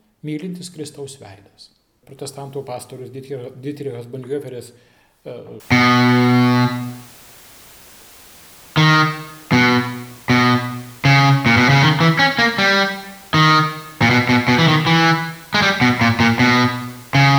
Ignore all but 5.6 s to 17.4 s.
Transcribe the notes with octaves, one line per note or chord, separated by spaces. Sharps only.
B2
D#3
B2
B2
C#3
A#2
B2
C#3
D#3
E3
C#4
A#3
G3
D#3
A#2
B2
B2
B2
E3
D#3
E3
G#3
G3
B2
A#2
A#2
B2
C#3